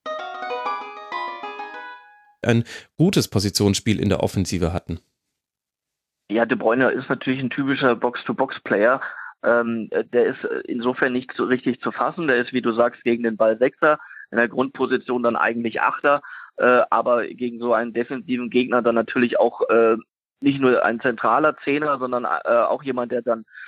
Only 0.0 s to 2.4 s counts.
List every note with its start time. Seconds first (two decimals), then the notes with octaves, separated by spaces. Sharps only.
0.06 D#5
0.19 F#4 F5
0.34 D#5
0.42 F#5
0.50 B4
0.65 G#4 D6
0.81 G#4
0.96 D#5
1.12 F4 B5
1.28 D5
1.43 G#4
1.59 D#4 G#5
1.74 B4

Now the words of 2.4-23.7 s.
ein gutes Positionsspiel in der Offensive hatten. Ja, De Bruyne ist natürlich ein typischer Box-to-Box-Player. Ähm, der ist insofern nicht so richtig zu fassen. Der ist, wie du sagst, gegen den Ball Sechser, in der Grundposition dann eigentlich Achter, äh, aber gegen so einen defensiven Gegner dann natürlich auch äh, nicht nur ein zentraler Zehner, sondern äh, auch jemand, der dann